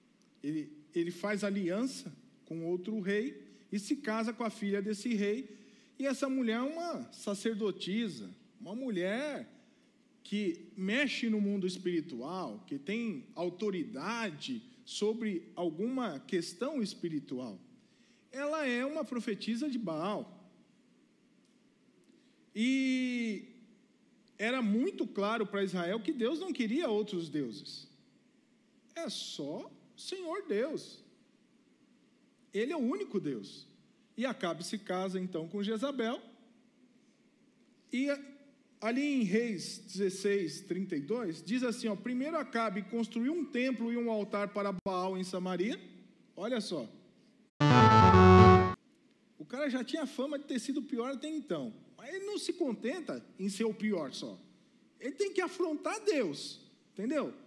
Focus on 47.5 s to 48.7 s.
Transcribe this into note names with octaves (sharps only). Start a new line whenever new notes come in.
D3
B2 A4
A2
A2
F#2
F#2 F#4
A2
F#2